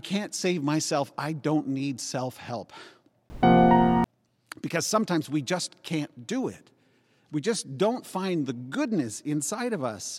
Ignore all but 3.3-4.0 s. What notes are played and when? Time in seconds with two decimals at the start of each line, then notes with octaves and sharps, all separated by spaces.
3.42 C3 F3 A#3 F#5
3.71 A#5